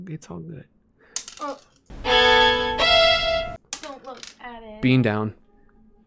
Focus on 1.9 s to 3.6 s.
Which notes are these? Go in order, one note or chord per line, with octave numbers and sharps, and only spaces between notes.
B3 A4 G#6
E5 F5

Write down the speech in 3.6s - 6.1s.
don't look at it. Bean down.